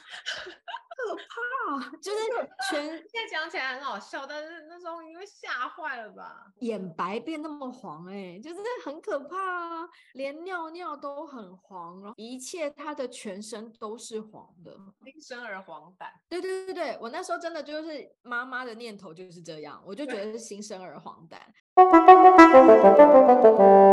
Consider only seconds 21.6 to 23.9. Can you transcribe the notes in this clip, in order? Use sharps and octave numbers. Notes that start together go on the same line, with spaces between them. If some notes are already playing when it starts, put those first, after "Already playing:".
F#4
E4
F#4
F#4
E4
C4
A3
G3
D4
C4
B3
A3
G3